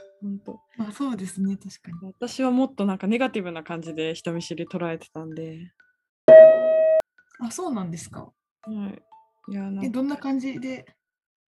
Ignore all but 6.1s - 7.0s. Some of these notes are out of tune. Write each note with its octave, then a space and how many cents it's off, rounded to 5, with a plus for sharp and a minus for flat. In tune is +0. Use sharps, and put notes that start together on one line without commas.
D#5 +40